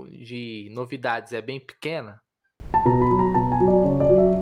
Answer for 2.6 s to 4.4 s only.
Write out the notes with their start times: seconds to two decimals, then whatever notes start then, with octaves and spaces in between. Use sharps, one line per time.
2.74 A5
2.85 B2 A#5
3.02 B5
3.10 F#3
3.19 A#5
3.34 B2 A5
3.52 G#5
3.60 F#3
3.68 D5
3.84 C#3 C#5
4.00 D5
4.09 F#3
4.18 E5